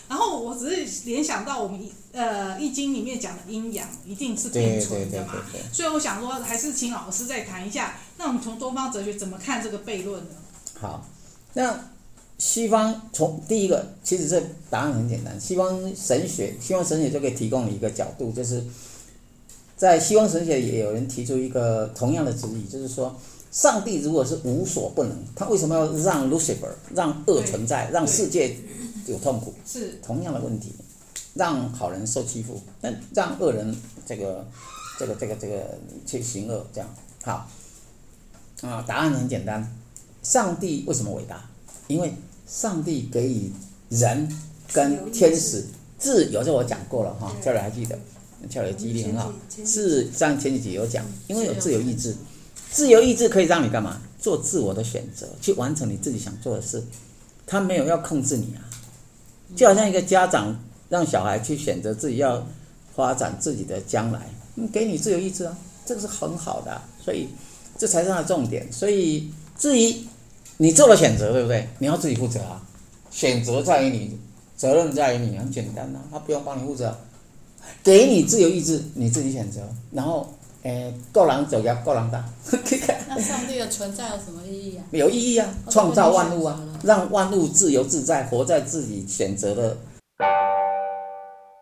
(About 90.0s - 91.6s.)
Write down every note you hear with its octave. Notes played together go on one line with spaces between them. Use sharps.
B4 D5 G5 A5